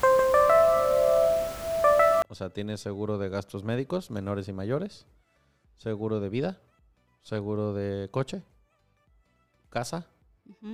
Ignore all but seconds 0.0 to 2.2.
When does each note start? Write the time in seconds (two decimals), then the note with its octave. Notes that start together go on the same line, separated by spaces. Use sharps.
0.03 C5
0.19 C5
0.34 D5
0.50 E5
1.84 D5
1.99 E5